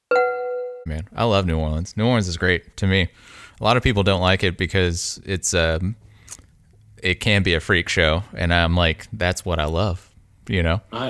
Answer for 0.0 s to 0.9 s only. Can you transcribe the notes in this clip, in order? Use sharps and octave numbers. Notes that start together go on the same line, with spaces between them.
B4 F#5